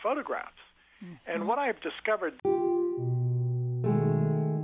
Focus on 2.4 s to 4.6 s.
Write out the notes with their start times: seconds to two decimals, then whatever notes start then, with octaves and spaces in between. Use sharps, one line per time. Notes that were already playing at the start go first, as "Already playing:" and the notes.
2.45 F4 G4
2.97 B2
3.84 D#3 G#3 A3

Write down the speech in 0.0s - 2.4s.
photographs. Mm-hmm. And what I've discovered